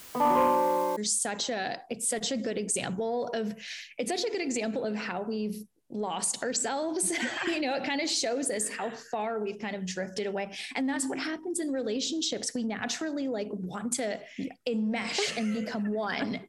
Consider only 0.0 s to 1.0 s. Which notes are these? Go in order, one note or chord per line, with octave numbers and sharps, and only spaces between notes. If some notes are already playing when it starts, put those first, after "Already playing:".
B3
D4
B3
F#3
C5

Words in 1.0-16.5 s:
are such a it's such a good example of it's such a good example of how we've lost ourselves. you know, it kind of shows us how far we've kind of drifted away. And that's what happens in relationships. We naturally like want to enmesh and become one.